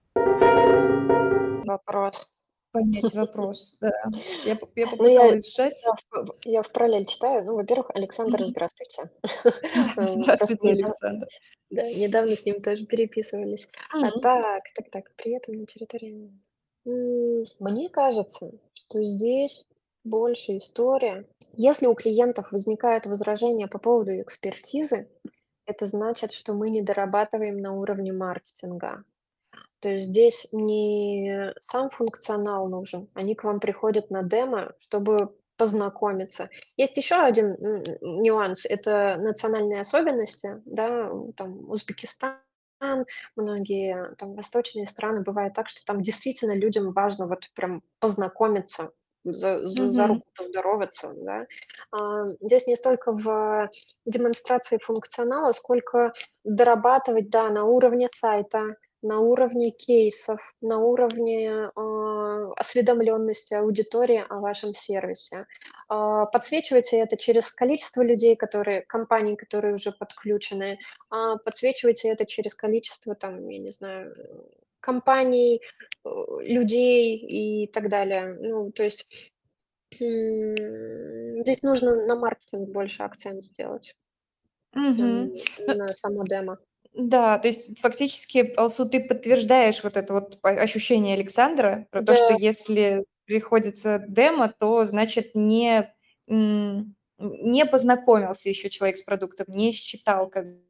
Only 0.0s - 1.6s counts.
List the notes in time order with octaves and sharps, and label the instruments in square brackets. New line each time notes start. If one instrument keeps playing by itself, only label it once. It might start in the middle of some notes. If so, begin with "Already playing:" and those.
[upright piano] A#4
G4
A#4
A#4
A#4
G4
G4
A#4
G4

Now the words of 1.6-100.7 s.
вопрос. Понять вопрос, да. Я, я ну, попыталась я, сжать. Я в, я в параллель читаю. Ну, во-первых, Александр, здравствуйте. Здравствуйте, Александр. Да, недавно с ним тоже переписывались. А так, так, так, при этом на территории... Мне кажется, что здесь больше история. Если у клиентов возникают возражения по поводу экспертизы, это значит, что мы не дорабатываем на уровне маркетинга. То есть здесь не сам функционал нужен, они к вам приходят на демо, чтобы познакомиться. Есть еще один нюанс, это национальные особенности, да, там Узбекистан, многие там восточные страны, бывает так, что там действительно людям важно вот прям познакомиться, за за за руку поздороваться, да. А, здесь не столько в демонстрации функционала, сколько дорабатывать, да, на уровне сайта, на уровне кейсов, на уровне, а, осведомленности аудитории о вашем сервисе. А, подсвечивайте это через количество людей, которые компаний, которые уже подключены. А, подсвечивайте это через количество там, я не знаю, компаний, э, людей и так далее. Ну, то есть, здесь нужно на маркетинг больше акцент сделать. Ну на само демо. Да, то есть фактически, Алсу, ты подтверждаешь вот это вот ощущение Александра про то, что Да. если приходится демо, то значит не не познакомился еще человек с продуктом, не считал как